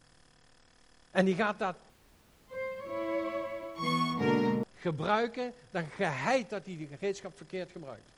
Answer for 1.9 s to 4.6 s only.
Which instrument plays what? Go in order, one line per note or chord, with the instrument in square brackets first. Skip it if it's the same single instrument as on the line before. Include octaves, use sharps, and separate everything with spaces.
[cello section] C5
E4 C#5
[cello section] E3 B3 [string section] C#6
[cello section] B2 G#3 A#3 [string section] D3 A#4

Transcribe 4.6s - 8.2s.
gebruiken, dan geheid dat hij die gereedschap verkeerd gebruikt.